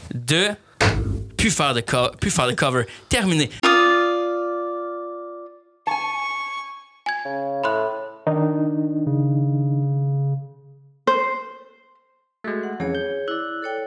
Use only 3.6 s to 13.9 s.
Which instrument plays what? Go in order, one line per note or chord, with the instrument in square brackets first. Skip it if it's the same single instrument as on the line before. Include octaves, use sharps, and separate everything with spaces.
[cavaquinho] F4 D5 D#6
[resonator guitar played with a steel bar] G#5 A5 [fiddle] C#6
[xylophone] G#5 G#6
[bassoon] C#3
[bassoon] A2 [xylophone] B5 C6 F#6
[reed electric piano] D#3 D4 D#4
[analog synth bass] C#3
[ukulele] C5
[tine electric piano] G#3 A3 [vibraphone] F#4
[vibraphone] F#5
[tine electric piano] F2 E3 C#4 [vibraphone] G#4 C#5
[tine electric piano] G6
[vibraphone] E4 [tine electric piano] D5 F#6
[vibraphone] A4 C#5 G5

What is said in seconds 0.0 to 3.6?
de plus faire de, plus faire de cover. Terminé.